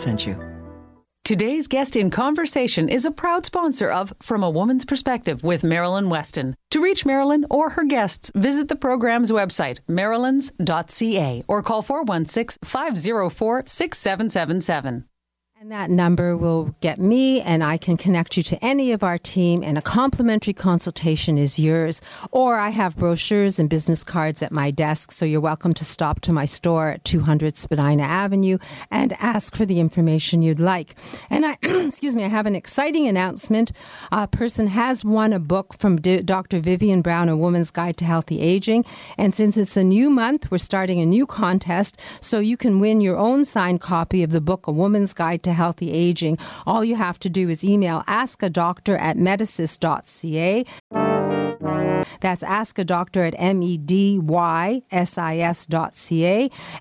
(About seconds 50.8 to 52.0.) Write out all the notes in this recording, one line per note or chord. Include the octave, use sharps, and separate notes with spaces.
G2 D3 G3 A3 A#3 D#4 A4
A#3 A#4
F#2 D#3 F#3